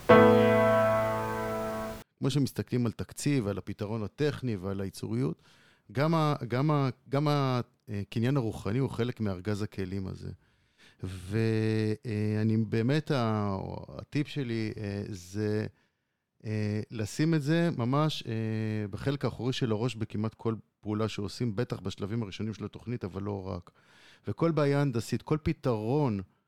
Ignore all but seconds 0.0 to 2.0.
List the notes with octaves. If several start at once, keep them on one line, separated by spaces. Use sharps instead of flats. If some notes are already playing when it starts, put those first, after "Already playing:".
A2 A3 B3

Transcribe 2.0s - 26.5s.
כמו שמסתכלים על תקציב, על הפתרון הטכני ועל הייצוריות, גם, ה, גם, ה, גם הקניין הרוחני הוא חלק מארגז הכלים הזה. ואני באמת, הטיפ שלי אה, זה אה, לשים את זה ממש אה, בחלק האחורי של הראש בכמעט כל פעולה שעושים, בטח בשלבים הראשונים של התוכנית, אבל לא רק. וכל בעיה הנדסית, כל פתרון